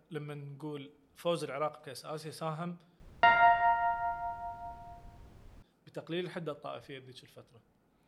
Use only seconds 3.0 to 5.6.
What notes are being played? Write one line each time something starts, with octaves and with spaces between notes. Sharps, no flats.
F5 A#5